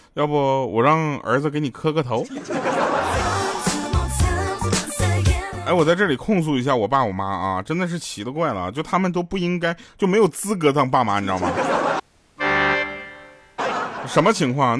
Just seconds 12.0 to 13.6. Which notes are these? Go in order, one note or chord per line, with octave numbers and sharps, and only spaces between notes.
D2 D3 G3 C5 D5